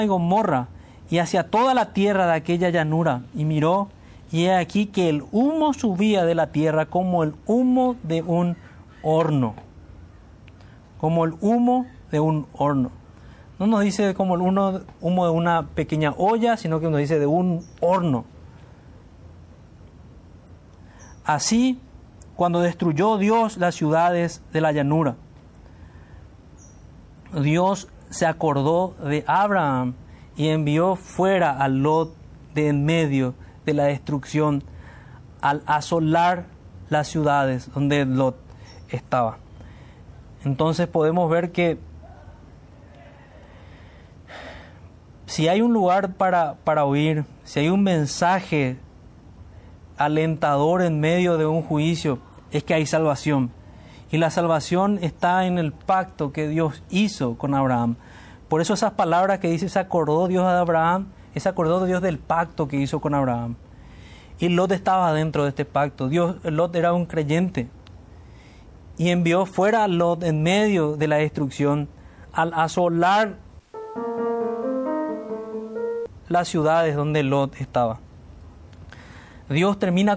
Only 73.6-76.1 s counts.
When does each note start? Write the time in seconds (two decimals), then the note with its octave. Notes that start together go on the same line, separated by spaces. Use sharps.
73.74 A4
73.96 A#3
74.18 A#3
74.41 A3
74.62 C4
74.86 D#4
75.08 A3
75.30 A3
75.52 A3
75.75 A#4